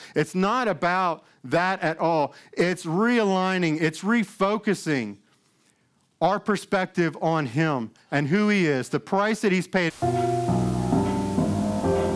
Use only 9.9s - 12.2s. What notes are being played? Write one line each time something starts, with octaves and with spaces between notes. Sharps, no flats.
B2 F4
B1
G2
G#1
F2 G4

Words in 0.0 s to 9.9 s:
It's not about that at all. It's realigning, it's refocusing our perspective on Him and who He is, the price that He's paid.